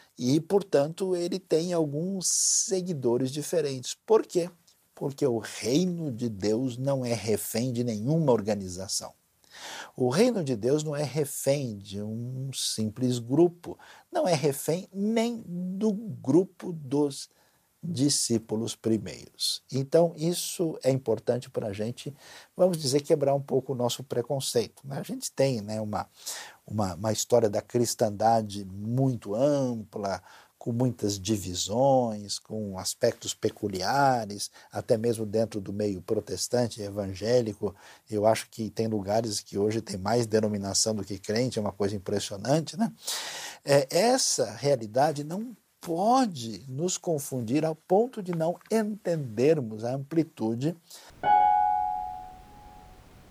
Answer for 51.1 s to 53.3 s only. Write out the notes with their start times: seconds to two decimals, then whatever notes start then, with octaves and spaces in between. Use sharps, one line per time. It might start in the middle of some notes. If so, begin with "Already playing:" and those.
51.23 F#5 G#5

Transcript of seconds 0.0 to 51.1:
e, portanto, ele tem alguns seguidores diferentes. Por quê? Porque o reino de Deus não é refém de nenhuma organização. O reino de Deus não é refém de um simples grupo, não é refém nem do grupo dos discípulos primeiros. Então, isso é importante para a gente, vamos dizer, quebrar um pouco o nosso preconceito. Né? A gente tem né, uma, uma, uma história da cristandade muito ampla, com muitas divisões, com aspectos peculiares, até mesmo dentro do meio protestante evangélico. Eu acho que tem lugares que hoje tem mais denominação do que crente, é uma coisa impressionante. Né? É, essa realidade não pode nos confundir ao ponto de não entendermos a amplitude